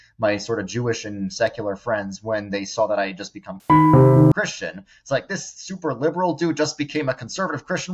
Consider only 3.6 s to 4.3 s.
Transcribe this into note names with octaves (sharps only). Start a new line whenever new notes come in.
D#3 B5
C3
D#3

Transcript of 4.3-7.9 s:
Christian. It's like this super liberal dude just became a conservative Christian.